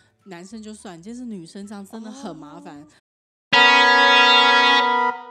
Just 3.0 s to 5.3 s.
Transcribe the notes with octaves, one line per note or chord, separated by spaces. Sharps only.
B3 C#4 A#4 B5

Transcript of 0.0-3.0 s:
男生就算，你今天是女生，这样真的很麻烦。